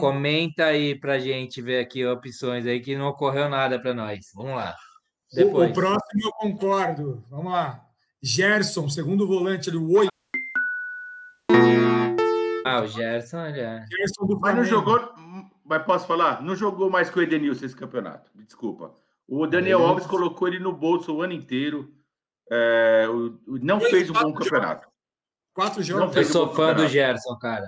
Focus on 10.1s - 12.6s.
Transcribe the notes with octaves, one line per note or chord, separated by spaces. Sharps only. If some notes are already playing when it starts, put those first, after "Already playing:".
C7
F#6
B2 A3 F4 A#6
A4